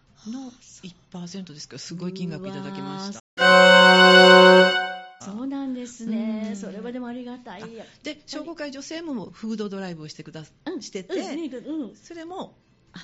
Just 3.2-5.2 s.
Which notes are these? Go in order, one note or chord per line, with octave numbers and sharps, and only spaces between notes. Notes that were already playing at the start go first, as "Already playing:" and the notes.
F#3 C5 F#5